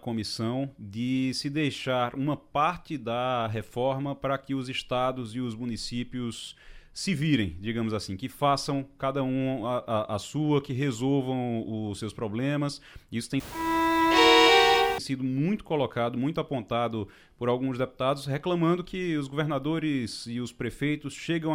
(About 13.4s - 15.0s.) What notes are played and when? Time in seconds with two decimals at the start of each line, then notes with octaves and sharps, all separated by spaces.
13.57 E4
14.12 F#4 A#4
14.51 G4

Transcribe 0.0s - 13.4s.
comissão de se deixar uma parte da reforma para que os estados e os municípios se virem, digamos assim, que façam cada um a, a, a, sua, que resolvam os seus problemas. Isso tem